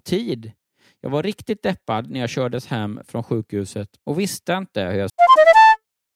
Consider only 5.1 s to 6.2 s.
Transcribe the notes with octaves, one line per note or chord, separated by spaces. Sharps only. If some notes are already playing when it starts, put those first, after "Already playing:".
F5
C6
D#5
E5
A5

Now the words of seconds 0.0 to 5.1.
tid. Jag var riktigt deppad när jag kördes hem från sjukhuset och visste inte hur jag